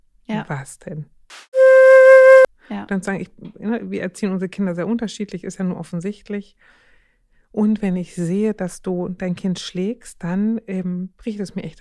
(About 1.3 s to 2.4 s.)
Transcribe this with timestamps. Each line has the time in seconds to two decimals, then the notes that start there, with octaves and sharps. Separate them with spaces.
1.55 C5